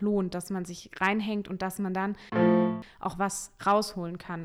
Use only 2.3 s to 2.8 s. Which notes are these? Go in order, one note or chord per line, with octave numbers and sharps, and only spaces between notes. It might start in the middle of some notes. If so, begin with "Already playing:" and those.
A2 F3